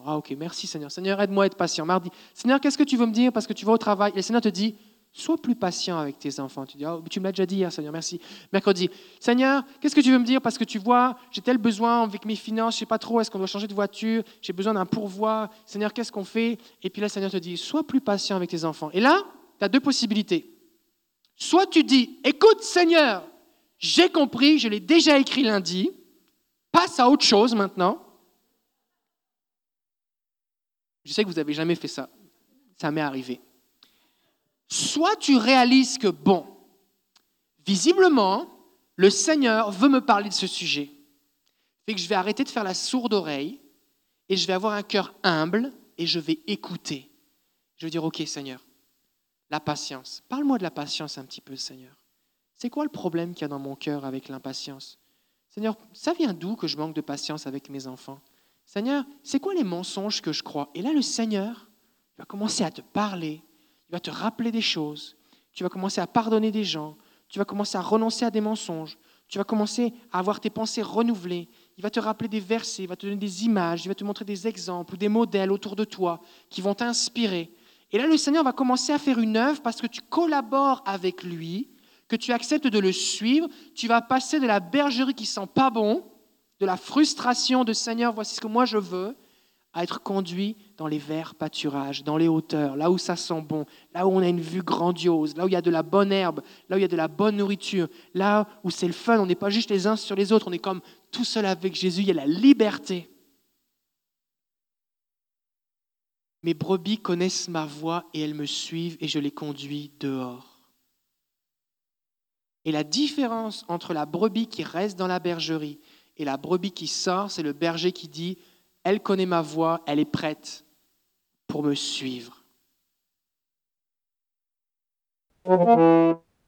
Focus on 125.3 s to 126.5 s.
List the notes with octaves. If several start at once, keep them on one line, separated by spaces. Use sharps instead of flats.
F#3
F3
A#3
E3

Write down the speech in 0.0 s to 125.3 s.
Ah ok, merci Seigneur, Seigneur aide-moi à être patient. Mardi, Seigneur qu'est-ce que tu veux me dire parce que tu vas au travail? Et le Seigneur te dit Sois plus patient avec tes enfants. Tu dis, oh, tu me l'as déjà dit hier, Seigneur, merci. Mercredi, Seigneur, qu'est-ce que tu veux me dire Parce que tu vois, j'ai tel besoin avec mes finances, je sais pas trop, est-ce qu'on doit changer de voiture? J'ai besoin d'un pourvoi. Seigneur, qu'est-ce qu'on fait? Et puis là, le Seigneur te dit, sois plus patient avec tes enfants. Et là, tu as deux possibilités. Soit tu dis, écoute, Seigneur, j'ai compris, je l'ai déjà écrit lundi, passe à autre chose maintenant. Je sais que vous n'avez jamais fait ça. Ça m'est arrivé soit tu réalises que, bon, visiblement, le Seigneur veut me parler de ce sujet. Fait que je vais arrêter de faire la sourde oreille et je vais avoir un cœur humble et je vais écouter. Je vais dire, OK Seigneur, la patience. Parle-moi de la patience un petit peu, Seigneur. C'est quoi le problème qu'il y a dans mon cœur avec l'impatience? Seigneur, ça vient d'où que je manque de patience avec mes enfants? Seigneur, c'est quoi les mensonges que je crois? Et là, le Seigneur va commencer à te parler il va te rappeler des choses. Tu vas commencer à pardonner des gens. Tu vas commencer à renoncer à des mensonges. Tu vas commencer à avoir tes pensées renouvelées. Il va te rappeler des versets, il va te donner des images, il va te montrer des exemples ou des modèles autour de toi qui vont t'inspirer. Et là, le Seigneur va commencer à faire une œuvre parce que tu collabores avec lui, que tu acceptes de le suivre. Tu vas passer de la bergerie qui sent pas bon, de la frustration de Seigneur, voici ce que moi je veux, à être conduit dans les verts pâturages, dans les hauteurs, là où ça sent bon, là où on a une vue grandiose, là où il y a de la bonne herbe, là où il y a de la bonne nourriture, là où c'est le fun, on n'est pas juste les uns sur les autres, on est comme tout seul avec Jésus, il y a la liberté. Mes brebis connaissent ma voix et elles me suivent et je les conduis dehors. Et la différence entre la brebis qui reste dans la bergerie et la brebis qui sort, c'est le berger qui dit, elle connaît ma voix, elle est prête pour me suivre.